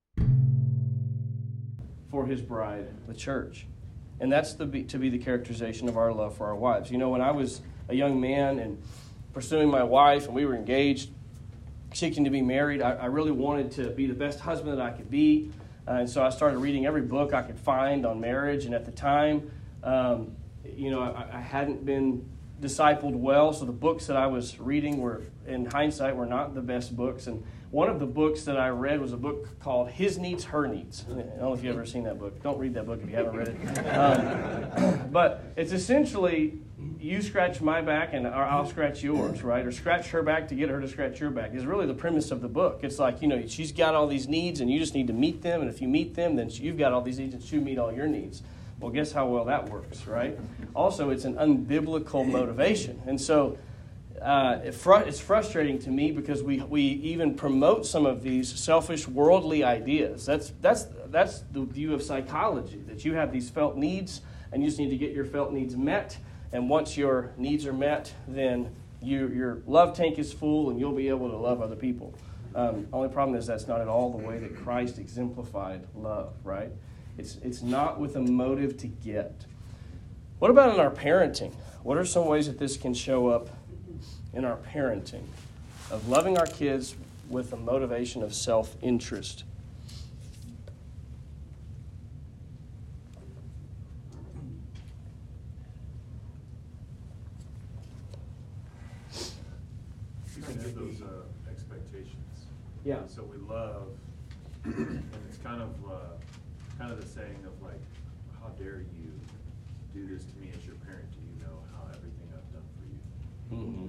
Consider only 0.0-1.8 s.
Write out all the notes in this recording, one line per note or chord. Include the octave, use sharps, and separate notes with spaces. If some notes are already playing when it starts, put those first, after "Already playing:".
A2 C3